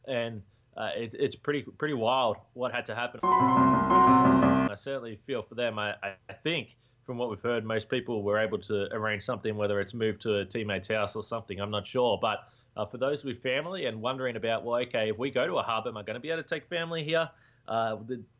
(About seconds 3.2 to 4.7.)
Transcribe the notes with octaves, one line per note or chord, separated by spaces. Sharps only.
F#3 C6
B5
C3
C6
C2
C2
F#3 C6
C3
C2
C2